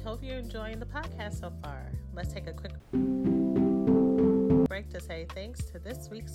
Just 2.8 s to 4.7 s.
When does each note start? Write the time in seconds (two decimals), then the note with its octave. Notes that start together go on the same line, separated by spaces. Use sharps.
2.93 G3 C4 G4
3.24 G3 C4 E4 G4
3.56 G3 C4 E4 G4
3.87 G3 C4 A4
4.18 G3 C4 A4
4.50 E3 C4 A4